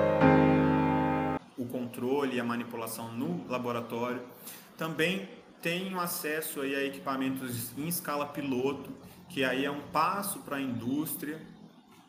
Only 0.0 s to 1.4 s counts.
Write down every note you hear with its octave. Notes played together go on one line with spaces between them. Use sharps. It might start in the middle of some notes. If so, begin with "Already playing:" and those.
Already playing: F2 D#3 G#3 C4 C5 C#5 D#5
F2 D#3 G#3 C4